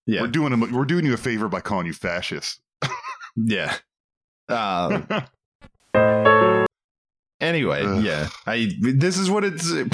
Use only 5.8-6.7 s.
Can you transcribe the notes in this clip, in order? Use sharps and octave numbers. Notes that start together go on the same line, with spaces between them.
A2 C5 D#5
A4 C#5
F#3